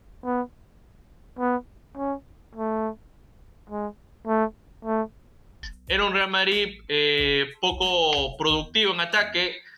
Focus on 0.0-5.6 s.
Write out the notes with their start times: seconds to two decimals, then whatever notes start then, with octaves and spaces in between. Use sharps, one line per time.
0.24 B3
1.39 B3
1.97 C#4
2.55 A3
3.70 G#3
4.27 A3
4.85 A3